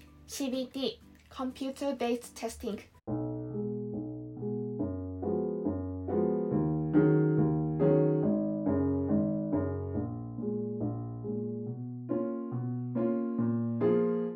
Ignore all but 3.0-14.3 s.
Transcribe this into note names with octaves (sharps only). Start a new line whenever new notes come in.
B1
B2 G#3
B1
B2 G#3
F#2
F3 G#3 B3 F#4
F#2
F3 G#3 B3 F#4
D#2
D#3 F#3 C#4 G#4
D#2
D#3 F#3 C#4 G#4
G#1
F#2 C#3
G#1
F#2 C#3
A#1
A#2 G#3
A#1
A#2 G#3
B2
A#3 C#4 F4
B2
A#3 C#4 F4
A#2
F3 A#3 F4 G#4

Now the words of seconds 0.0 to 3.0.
CBT Computer Based Testing